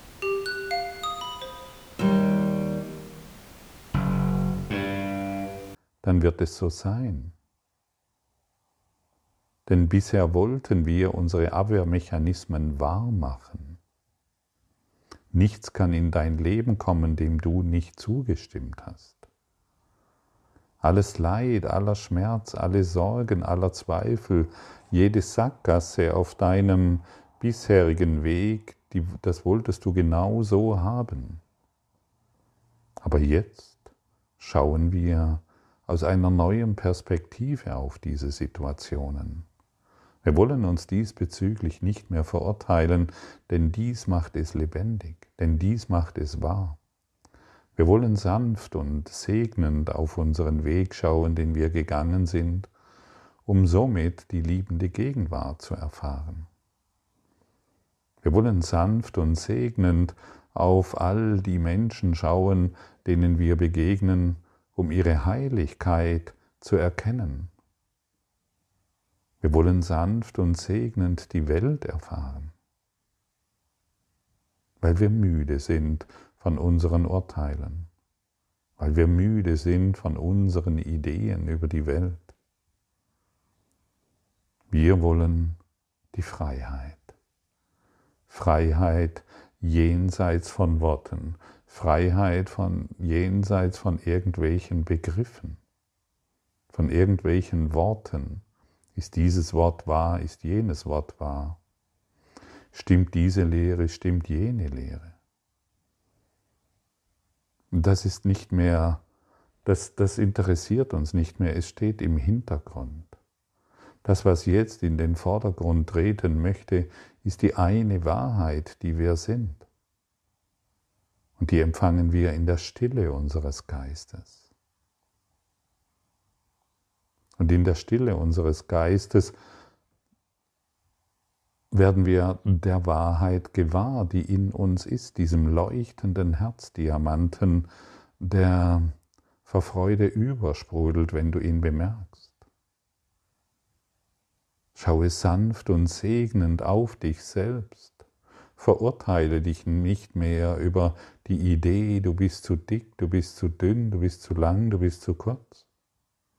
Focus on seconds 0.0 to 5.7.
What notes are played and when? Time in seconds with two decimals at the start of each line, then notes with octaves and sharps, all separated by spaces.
0.22 G4
0.46 F#6
0.71 F5
1.03 D#6
1.21 B5
1.42 C5
1.99 D#2 G3
3.94 F#1
4.70 G2